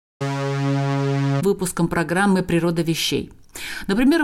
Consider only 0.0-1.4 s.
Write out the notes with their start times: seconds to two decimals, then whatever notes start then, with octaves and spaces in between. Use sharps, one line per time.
0.21 C#3